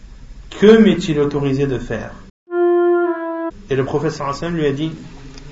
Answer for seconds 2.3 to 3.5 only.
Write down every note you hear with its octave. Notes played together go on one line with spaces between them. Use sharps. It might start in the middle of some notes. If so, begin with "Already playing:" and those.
F4
E4